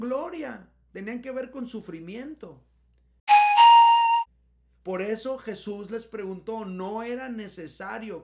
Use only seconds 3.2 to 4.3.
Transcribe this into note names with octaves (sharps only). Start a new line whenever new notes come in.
G#5
A#5